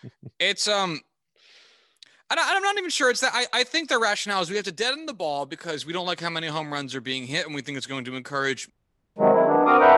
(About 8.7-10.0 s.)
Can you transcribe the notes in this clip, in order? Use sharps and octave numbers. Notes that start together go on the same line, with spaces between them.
C3 D#3 F#3 G#3
E4
B3 D4
C4 F#4 A#4 F5 D6 D#6
D4 B4 E5 F#5 G5 A#5